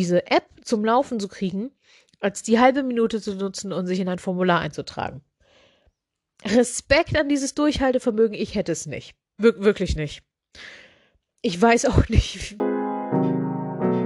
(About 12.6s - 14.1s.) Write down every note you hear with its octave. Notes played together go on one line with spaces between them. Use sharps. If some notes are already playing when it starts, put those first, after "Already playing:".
Already playing: G#3 C4 F4 G#4 B4
C3 D#3 F#3
B2 F#3 A3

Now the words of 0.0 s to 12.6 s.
diese App zum Laufen zu kriegen, als die halbe Minute zu nutzen und sich in ein Formular einzutragen. Respekt an dieses Durchhaltevermögen, ich hätte es nicht. Wir wirklich nicht. Ich weiß auch nicht,